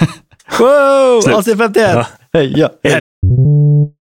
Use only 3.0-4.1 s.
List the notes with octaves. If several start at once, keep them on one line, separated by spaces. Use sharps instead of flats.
F#2
B2
C3
D3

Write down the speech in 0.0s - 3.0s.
wow, Slut. avsnitt 51! Ja. Heja, heja.